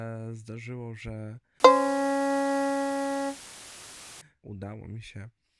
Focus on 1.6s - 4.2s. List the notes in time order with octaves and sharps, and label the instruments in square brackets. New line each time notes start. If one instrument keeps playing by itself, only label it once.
[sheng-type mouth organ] C#4 [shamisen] C5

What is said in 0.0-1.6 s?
zdarzyło, że